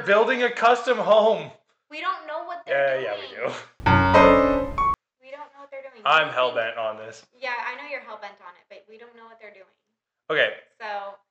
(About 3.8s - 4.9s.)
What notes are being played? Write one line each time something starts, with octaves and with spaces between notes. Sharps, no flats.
F#2
C#4 D4 A4 C5 D#5 B5
C#6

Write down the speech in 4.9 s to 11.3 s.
We don't know what they're doing. I'm hell bent on this. Yeah, I know you're hell bent on it, but we don't know what they're doing. Okay, So